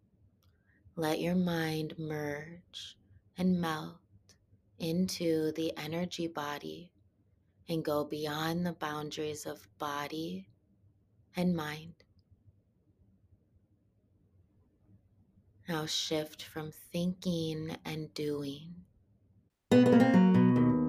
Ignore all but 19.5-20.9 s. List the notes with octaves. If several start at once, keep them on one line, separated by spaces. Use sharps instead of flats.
B2 B3
B3
A#3
C4
F#3
B2
D#2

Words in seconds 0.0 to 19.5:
Let your mind merge and melt into the energy body and go beyond the boundaries of body and mind. Now shift from thinking and doing